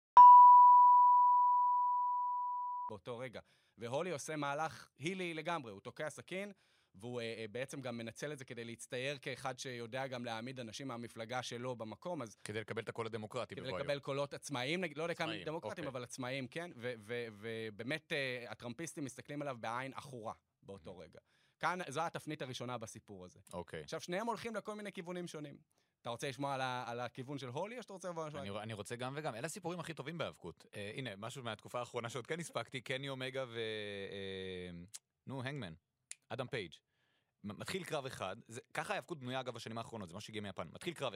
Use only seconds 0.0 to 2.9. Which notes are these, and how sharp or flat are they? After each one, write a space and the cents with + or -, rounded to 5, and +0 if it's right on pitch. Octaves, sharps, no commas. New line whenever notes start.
B5 -5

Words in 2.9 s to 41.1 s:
באותו רגע. והולי עושה מהלך הילי לגמרי, הוא תוקע סכין. והוא אה, אה, בעצם גם מנצל את זה כדי להצטייר כאחד שיודע גם להעמיד אנשים מהמפלגה שלו במקום, אז כדי לקבל את הקול הדמוקרטי כדי בבוא היום. לקבל קולות עצמאיים, לא יודע כמה דמוקרטים, אוקיי. אבל עצמאיים, כן, ובאמת אה, הטראמפיסטים מסתכלים עליו בעין עכורה באותו רגע. כאן, זו התפנית הראשונה בסיפור הזה. אוקיי. עכשיו, שניהם הולכים לכל מיני כיוונים שונים. אתה רוצה לשמוע על, ה- על הכיוון של הולי, או שאתה רוצה? אני, אני רוצה גם וגם, אלה הסיפורים הכי טובים בהיאבקות. אה, הנה, משהו מהתקופה האחרונה שעוד כן הספקתי, קני אומגה ו... אה, נו, הנגמן, אדם פייג'. מתחיל קרב אחד, זה, ככה ההיאבקות בנויה אגב בשנים האחרונות, זה משהו שהגיע מיפן. מתחיל קרב